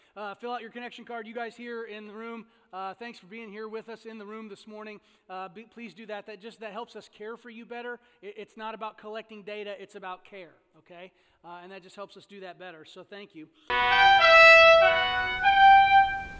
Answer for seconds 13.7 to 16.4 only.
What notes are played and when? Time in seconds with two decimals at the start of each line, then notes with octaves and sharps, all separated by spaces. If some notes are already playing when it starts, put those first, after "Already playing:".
Already playing: B3 F#4
13.90 G5
14.20 E5
14.83 B3 F#4 F#5
15.44 G5